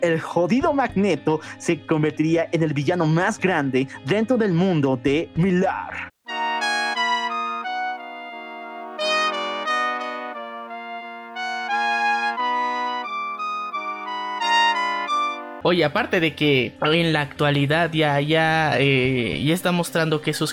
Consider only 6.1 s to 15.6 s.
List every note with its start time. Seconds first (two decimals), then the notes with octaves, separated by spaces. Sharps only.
6.28 A#3 D#4 F#4 A#5
6.61 G#5
6.96 A#3 F4 B5
7.30 D#6
7.63 B3 D#4 F#4 F#5
7.97 F5
8.31 A#3 D#4 F#4
8.98 G#3 B3 D#4 F#4 D#5
9.33 D5
9.66 B3 D4 F#4 D#5
10.00 D#5
10.34 A#3 F4 D5
10.68 F5
11.02 A#3 F4
11.36 F#5
11.69 A#3 F4 G#5
12.37 B3 D#4 F#4 B5
13.04 G#3 B3 F4 D6
13.39 D#6
13.72 G#3 D#4 F#4 D6
14.06 B5
14.41 G#3 D4 F4 A#5
14.74 B5
15.08 B3 D4 F4 D6